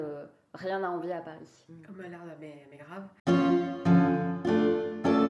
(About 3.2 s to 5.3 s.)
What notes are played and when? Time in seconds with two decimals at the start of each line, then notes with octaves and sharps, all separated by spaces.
3.27 F3 C#4 F4 C#5
3.85 D3 F3 C#4
4.45 A3 D4 F4
5.04 A3 C#4 F4 A4 D5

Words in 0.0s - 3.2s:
rien à envier à Paris. Comme a l'air, mais, mais grave.